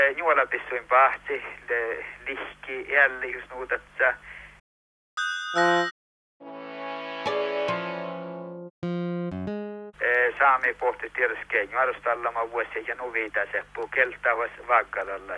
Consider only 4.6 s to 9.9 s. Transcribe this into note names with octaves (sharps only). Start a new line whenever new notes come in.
D#6 F#6 G6
F3 E6 F#6 A#6
A2 E3 C#4
G#4 D5
F3
F3
F#2
G#3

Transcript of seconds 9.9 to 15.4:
saami pohti tiedoskein juolustallama vuosi ja nu viitä seppu keltavas vaggalalla